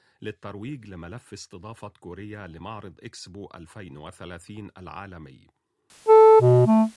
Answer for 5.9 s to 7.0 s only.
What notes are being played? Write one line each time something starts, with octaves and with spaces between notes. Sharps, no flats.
A4
B2
A3